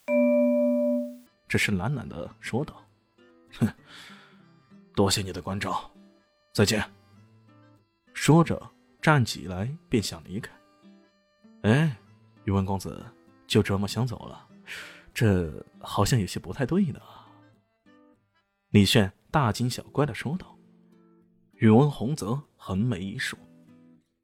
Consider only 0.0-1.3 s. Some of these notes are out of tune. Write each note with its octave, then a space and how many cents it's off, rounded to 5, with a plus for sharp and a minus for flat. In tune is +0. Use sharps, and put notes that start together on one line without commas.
B3 -10 D5 +0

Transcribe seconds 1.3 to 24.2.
只是懒懒的说道：“哼，多谢你的关照，再见。”说着站起来便想离开。哎，宇文公子就这么想走了？这好像有些不太对呢。李炫大惊小怪的说道。宇文洪泽横眉一竖